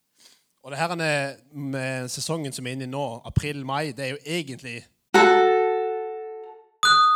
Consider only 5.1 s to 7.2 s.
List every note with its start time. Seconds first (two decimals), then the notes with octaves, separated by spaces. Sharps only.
5.14 F#4 A4
6.83 D#6 F#6